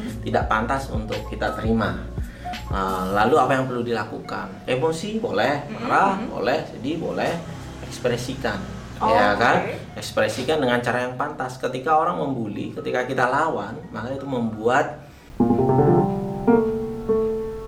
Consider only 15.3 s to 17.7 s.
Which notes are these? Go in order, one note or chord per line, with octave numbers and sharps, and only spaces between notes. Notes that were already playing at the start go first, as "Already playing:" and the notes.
A#2
A#2
C3
C3
D3
F3
G3
A#3
A3
A3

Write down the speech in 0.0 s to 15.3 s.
tidak pantas untuk kita terima. Nah, lalu apa yang perlu dilakukan? Emosi boleh, marah boleh, sedih boleh, ekspresikan, Oh, ya kan? Ekspresikan dengan cara yang pantas. Ketika orang membuli, ketika kita lawan, maka itu membuat